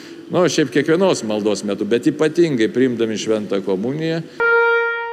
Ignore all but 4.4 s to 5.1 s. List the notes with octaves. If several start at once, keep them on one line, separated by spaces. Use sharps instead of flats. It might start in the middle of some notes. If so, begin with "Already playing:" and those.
Already playing: A#4